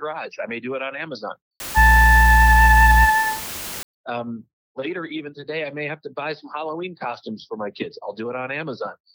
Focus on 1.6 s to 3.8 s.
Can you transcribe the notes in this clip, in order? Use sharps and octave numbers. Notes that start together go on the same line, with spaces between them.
A#1 A5